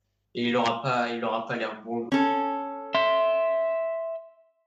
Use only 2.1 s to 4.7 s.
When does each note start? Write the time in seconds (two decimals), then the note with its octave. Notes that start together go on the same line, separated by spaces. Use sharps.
2.12 C#4 A4
2.95 E5 C6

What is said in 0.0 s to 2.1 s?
Et il aura pas, il aura pas l'air bon.